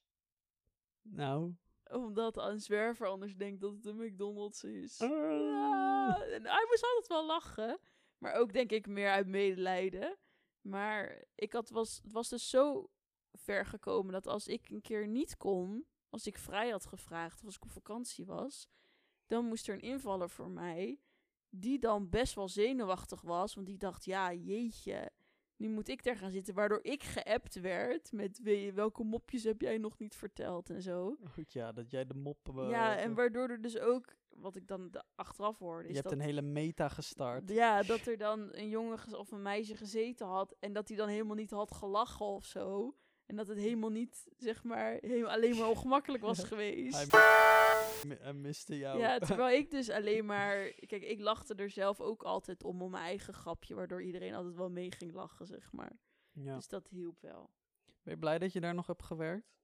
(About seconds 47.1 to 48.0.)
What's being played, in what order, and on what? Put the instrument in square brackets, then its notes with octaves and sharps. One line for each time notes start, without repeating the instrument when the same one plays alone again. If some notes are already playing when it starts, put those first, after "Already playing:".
[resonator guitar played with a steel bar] A4 [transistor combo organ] D5 F#5 G5 [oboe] E5 [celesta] C#6 F#6